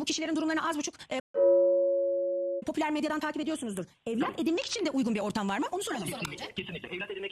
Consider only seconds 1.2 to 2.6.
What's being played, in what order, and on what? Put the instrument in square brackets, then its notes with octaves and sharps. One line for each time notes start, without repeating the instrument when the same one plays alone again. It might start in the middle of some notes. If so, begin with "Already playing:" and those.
[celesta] F4 A#4 C#5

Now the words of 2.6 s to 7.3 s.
popüler medyadan takip ediyorsunuzdur. Evlat edinmek için de uygun bir ortam var mı? Onu soralım. Kesinlikle, kesinlikle. Evlat edinmek